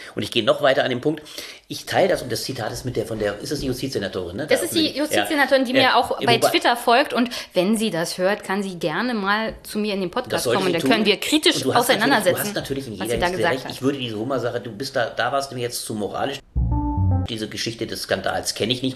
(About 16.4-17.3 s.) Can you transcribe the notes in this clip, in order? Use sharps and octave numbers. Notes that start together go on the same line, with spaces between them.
A#1
D4
F#2
C4